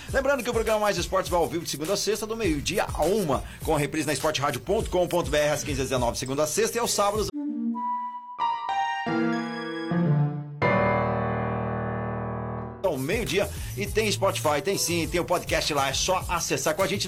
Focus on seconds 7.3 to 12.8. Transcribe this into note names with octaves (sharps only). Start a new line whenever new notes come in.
D4
A#3
B5
A#5 B5 D6
G5 A#5
E3 A#3 F5
G#6
F3
D3
D#1 F#3 B4 D5 B5 C7